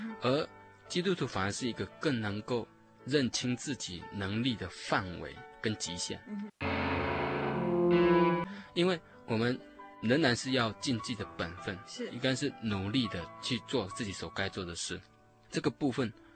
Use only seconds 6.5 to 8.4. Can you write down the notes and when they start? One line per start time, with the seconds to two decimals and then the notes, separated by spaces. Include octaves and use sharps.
6.62 F2 C#3 A3
6.97 D2
7.54 F3
7.92 B1 E3